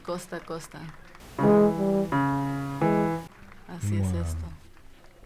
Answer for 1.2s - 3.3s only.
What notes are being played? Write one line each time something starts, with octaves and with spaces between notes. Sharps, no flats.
C#3
E3 G#3
G3
C#3
E3 G#3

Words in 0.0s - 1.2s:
costa a costa.